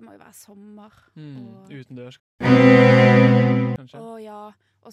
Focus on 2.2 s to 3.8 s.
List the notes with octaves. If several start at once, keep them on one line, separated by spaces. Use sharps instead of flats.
B2 G#3 B3 C4